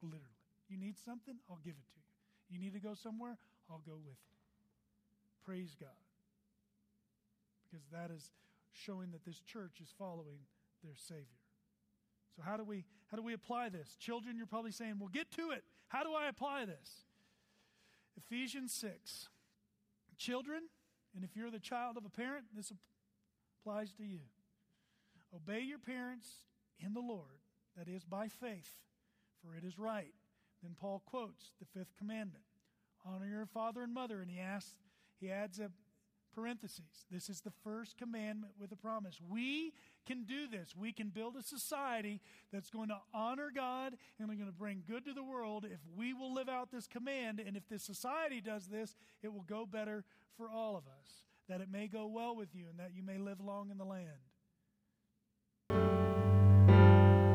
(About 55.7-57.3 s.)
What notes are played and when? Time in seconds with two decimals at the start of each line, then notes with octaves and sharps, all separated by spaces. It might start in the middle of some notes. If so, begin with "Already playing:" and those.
Already playing: F#2 G3 A3
56.15 G2
56.68 F3 G3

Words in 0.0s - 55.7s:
literally. You need something? I'll give it to you. You need to go somewhere? I'll go with you. Praise God. Because that is showing that this church is following their Savior. So how do we how do we apply this? Children, you're probably saying, well, get to it. How do I apply this? Ephesians 6. Children, and if you're the child of a parent, this applies to you. Obey your parents in the Lord, that is, by faith, for it is right. Then Paul quotes the fifth commandment honor your father and mother, and he asks, he adds a parenthesis. This is the first commandment with a promise. We can do this. We can build a society that's going to honor God and we're going to bring good to the world if we will live out this command. And if this society does this, it will go better for all of us. That it may go well with you and that you may live long in the land.